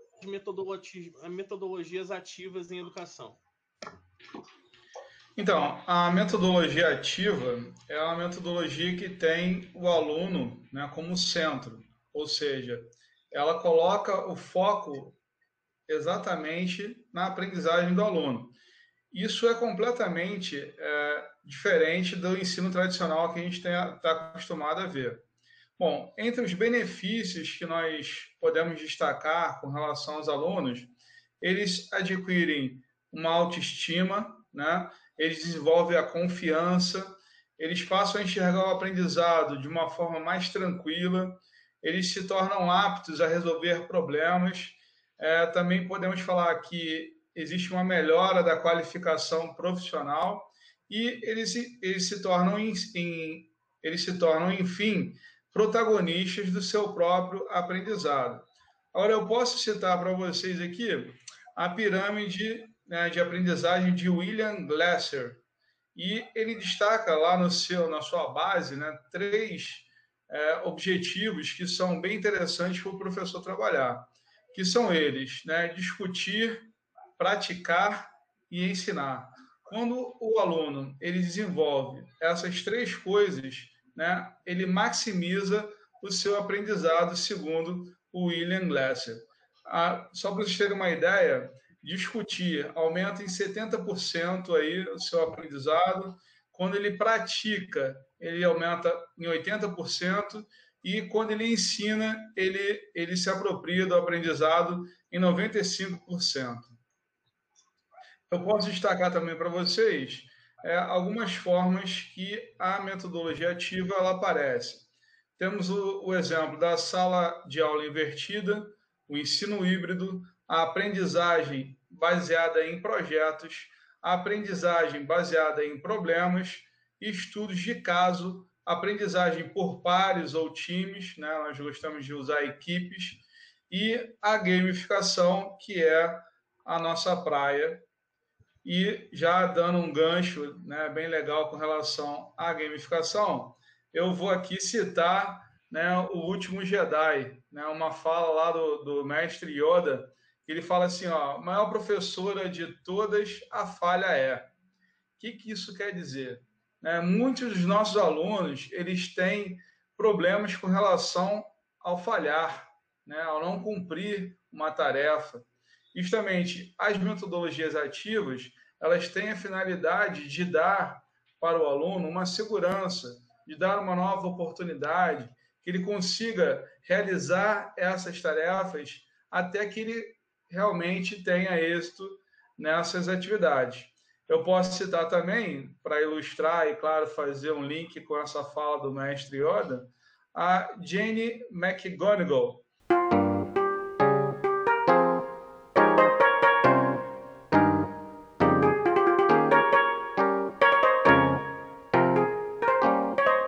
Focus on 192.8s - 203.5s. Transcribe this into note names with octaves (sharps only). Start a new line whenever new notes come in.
F4
G2 G3 A#3
G4
C#3 G3 C#4 G#4
G4
A#4
F3 C4 F4 G#4 C5
F3 G#3 D#4 G4 A#4 C#5
C5 D#5
A#4 C#5
A#4 C#5
C3 G3 C#4 F4 C5
G2 D#3 G#3 D#4 G#4 A#4
F2 C#3 G3 A#3 D#4 G4
G#4
F4
G4
F4
G4
D#3 A#3 C#4 G4 G#4
A#4 C#5
A#4 C#5
G3 C#4 G4 A#4
A#4 C#5
C#5
C5 D#5
F2 C#3 F3 G#3 C#4 A#4 C#5
C3 F3 C4 A#4
G#4
A#4
C5
G3 A#3 C#4 G4
C#5
C5 D#5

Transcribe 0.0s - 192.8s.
as metodologias ativas em educação. Então, a metodologia ativa é uma metodologia que tem o aluno né, como centro, ou seja, ela coloca o foco exatamente na aprendizagem do aluno. Isso é completamente é, diferente do ensino tradicional que a gente está acostumado a ver. Bom, entre os benefícios que nós podemos destacar com relação aos alunos, eles adquirem uma autoestima, né? eles desenvolvem a confiança, eles passam a enxergar o aprendizado de uma forma mais tranquila, eles se tornam aptos a resolver problemas. É, também podemos falar que existe uma melhora da qualificação profissional e eles, eles se tornam, em, em, eles se tornam, enfim, protagonistas do seu próprio aprendizado. Agora, eu posso citar para vocês aqui a pirâmide né, de aprendizagem de William Glasser, e ele destaca lá no seu, na sua base né, três é, objetivos que são bem interessantes para o professor trabalhar, que são eles, né, discutir, praticar e ensinar. Quando o aluno ele desenvolve essas três coisas, né, ele maximiza o seu aprendizado, segundo o William Glasser. Ah, só para vocês terem uma ideia, discutir aumenta em 70% aí o seu aprendizado. Quando ele pratica, ele aumenta em 80%. E quando ele ensina, ele, ele se apropria do aprendizado em 95%. Eu posso destacar também para vocês é, algumas formas que a metodologia ativa ela aparece. Temos o, o exemplo da sala de aula invertida, o ensino híbrido, a aprendizagem baseada em projetos, a aprendizagem baseada em problemas, estudos de caso, aprendizagem por pares ou times, né? nós gostamos de usar equipes, e a gamificação, que é a nossa praia. E já dando um gancho né, bem legal com relação à gamificação, eu vou aqui citar né, o último Jedi, né, uma fala lá do, do mestre Yoda, ele fala assim, ó, maior professora de todas, a falha é. O que, que isso quer dizer? Né, muitos dos nossos alunos, eles têm problemas com relação ao falhar, né, ao não cumprir uma tarefa. Justamente, as metodologias ativas, elas têm a finalidade de dar para o aluno uma segurança, de dar uma nova oportunidade, que ele consiga realizar essas tarefas até que ele realmente tenha êxito nessas atividades. Eu posso citar também, para ilustrar e, claro, fazer um link com essa fala do mestre Yoda, a Jane McGonigal,